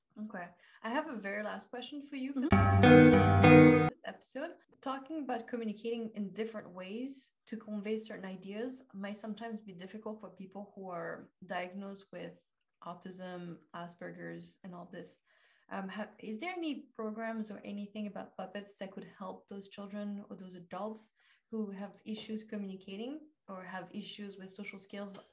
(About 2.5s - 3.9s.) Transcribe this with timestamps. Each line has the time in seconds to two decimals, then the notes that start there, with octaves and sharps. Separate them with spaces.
2.52 G2
2.83 D#3 B3
3.13 G2
3.44 D#3 B3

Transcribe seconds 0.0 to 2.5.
Okay. I have a very last question for you for mm-hmm.